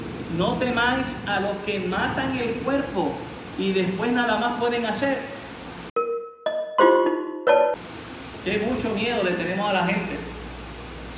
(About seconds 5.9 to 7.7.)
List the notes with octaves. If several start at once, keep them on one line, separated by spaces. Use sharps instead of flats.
A#4
D#5
D#4 F4 G4 C5 C6
D#4
B4 C#5 D5 A5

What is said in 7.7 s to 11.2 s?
Que mucho miedo le tenemos a la gente.